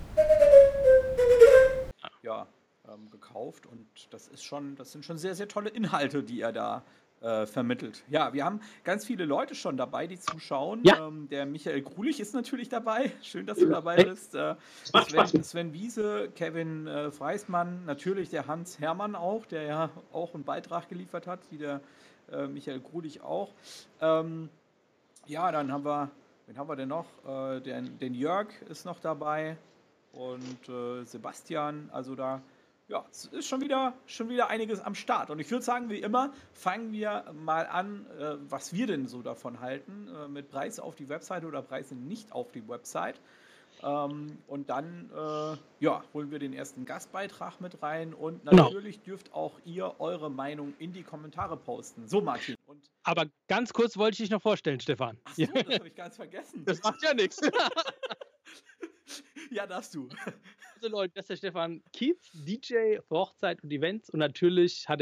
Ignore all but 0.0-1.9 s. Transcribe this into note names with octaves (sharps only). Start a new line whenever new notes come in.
D#5
D#5
D5
C#5
C5
B4
B4
A#4
C#5
C5